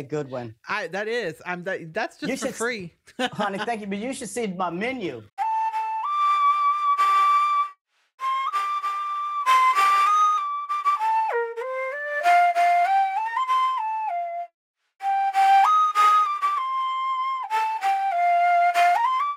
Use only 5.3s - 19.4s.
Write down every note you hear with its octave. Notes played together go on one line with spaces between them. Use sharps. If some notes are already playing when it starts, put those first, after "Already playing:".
G5
A5
A5
D6
D6
C6
D#6
D6
D6
C6
D6
D#6
D6
D6
D6
A5
A#4
A#4
C5
D5
F5
F5
G5
A5
A#5
C6
C6
A5
F5
G5
G5
D#6
D#6
D6
D6
C6
G5
A5
G5
F5
F5
A#5
C6
D6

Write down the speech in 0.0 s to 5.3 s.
a good one. I that is. I'm that. That's just You for should- free. honey, thank you. But you should see my menu